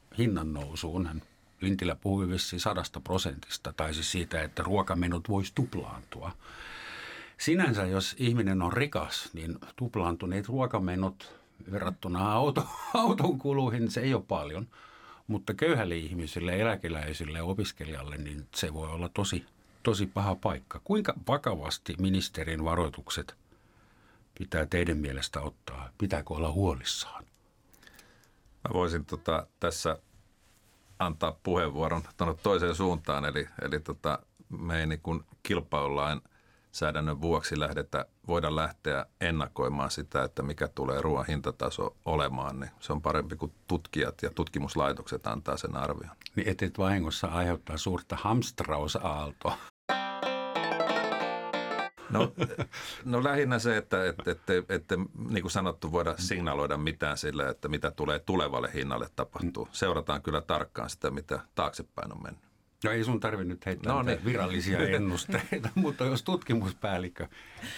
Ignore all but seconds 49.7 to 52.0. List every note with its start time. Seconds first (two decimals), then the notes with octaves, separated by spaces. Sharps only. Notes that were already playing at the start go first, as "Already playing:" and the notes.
49.89 G3 C4 G5
50.22 G3 C4
50.55 E3 A3
50.63 A5
50.71 G5
50.80 E5
50.87 E3 A3 C4
50.96 A#4
51.04 A4
51.12 G4
51.20 F3 A#3 D4
51.53 F3 A#3 D4
51.71 A4
51.79 G4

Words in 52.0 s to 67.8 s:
No, no lähinnä se, että että että että niin kuin sanottu voida signaloida mitään sille, että mitä tulee tulevalle hinnalle tapahtuu. Seurataan kyllä tarkkaan sitä, mitä taaksepäin on mennyt. No ei sun tarvinnut heittää no, niin. virallisia ennusteita, mutta jos tutkimuspäällikkö.